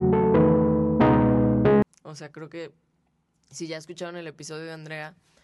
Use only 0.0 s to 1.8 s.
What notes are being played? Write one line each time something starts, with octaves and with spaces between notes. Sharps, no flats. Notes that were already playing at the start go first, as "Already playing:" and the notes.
Already playing: E2 C#3 F#3 A3 F#4
A4
E2 D#3 A3 D#4 B4
C#2 B2 G#3 B3 D#4
C#3 G#3